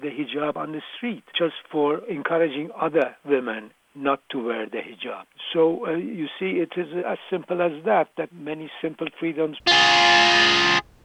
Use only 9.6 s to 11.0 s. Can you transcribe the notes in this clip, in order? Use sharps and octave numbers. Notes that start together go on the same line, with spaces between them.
F4 G#4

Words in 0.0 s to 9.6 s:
the hijab on the street, just for encouraging other women not to wear the hijab. So uh, you see, it is as simple as that, that many simple freedoms